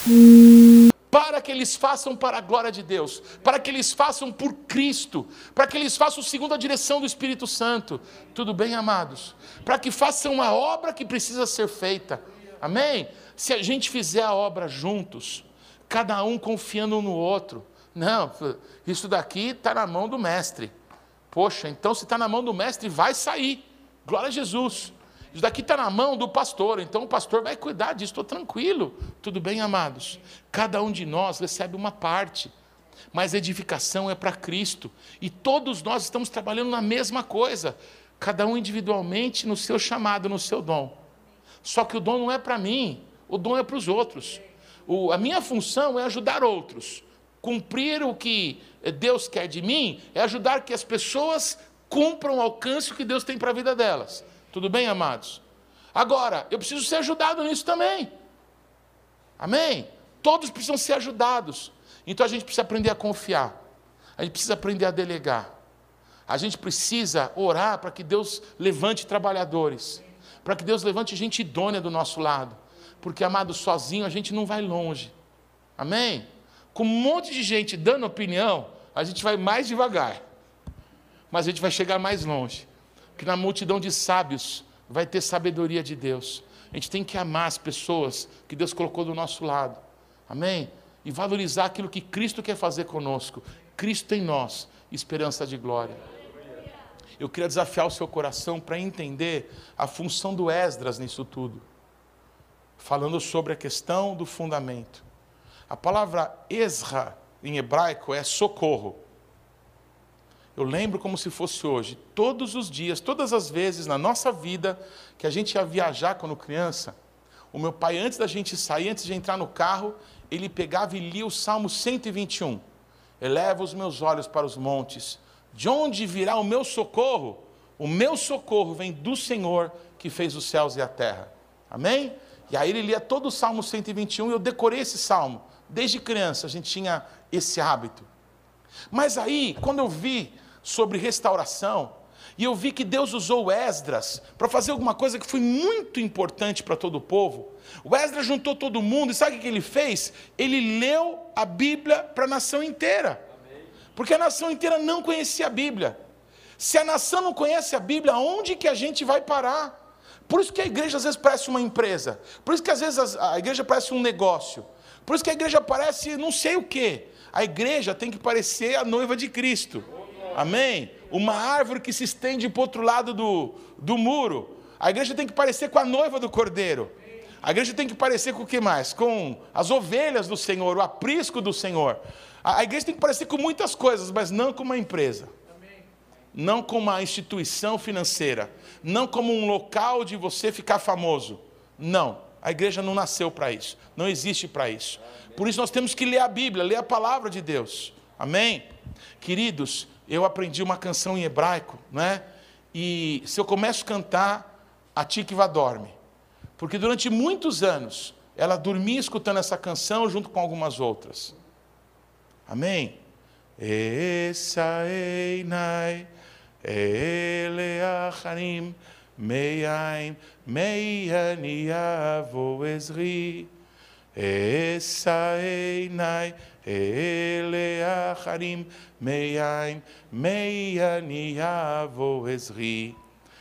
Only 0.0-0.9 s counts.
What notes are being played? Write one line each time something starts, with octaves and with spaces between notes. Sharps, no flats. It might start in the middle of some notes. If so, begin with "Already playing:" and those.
A#3 A#4